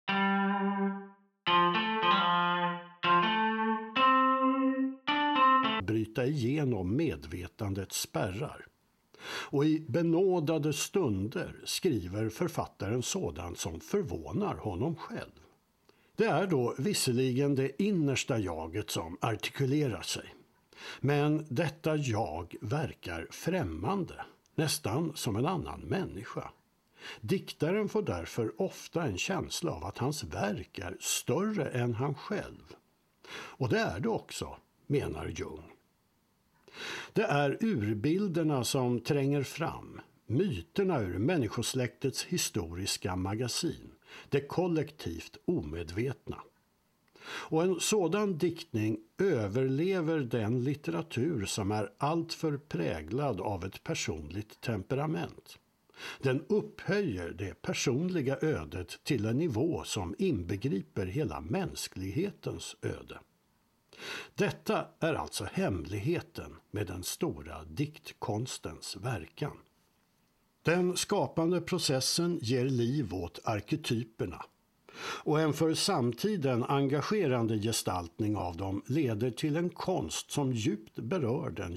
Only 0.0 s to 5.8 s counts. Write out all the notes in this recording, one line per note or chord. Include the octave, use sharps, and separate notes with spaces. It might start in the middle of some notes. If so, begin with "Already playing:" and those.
G3
F3
A3
F3
G3
F3
F3
A3
C4
D4
C4
A3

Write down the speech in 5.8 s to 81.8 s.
bryta igenom medvetandets spärrar. Och i benådade stunder skriver författaren sådant som förvånar honom själv. Det är då visserligen det innersta jaget som artikulerar sig. Men detta jag verkar främmande, nästan som en annan människa. Diktaren får därför ofta en känsla av att hans verk är större än han själv. Och det är det också, menar Jung. Det är urbilderna som tränger fram, myterna ur människosläktets historiska magasin, det kollektivt omedvetna. Och en sådan diktning överlever den litteratur som är alltför präglad av ett personligt temperament. Den upphöjer det personliga ödet till en nivå som inbegriper hela mänsklighetens öde. Detta är alltså hemligheten med den stora diktkonstens verkan. Den skapande processen ger liv åt arketyperna och en för samtiden engagerande gestaltning av dem leder till en konst som djupt berör den